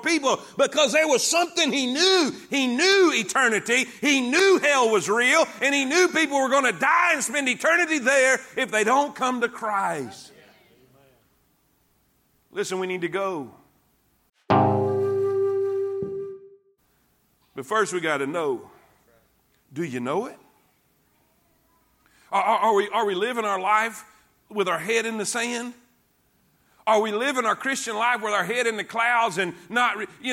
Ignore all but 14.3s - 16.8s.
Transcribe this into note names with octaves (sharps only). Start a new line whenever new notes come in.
G#2 C3 G4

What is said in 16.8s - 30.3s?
But first we got to know. Do you know it? Are, are, we, are we living our life with our head in the sand? Are we living our Christian life with our head in the clouds and not, you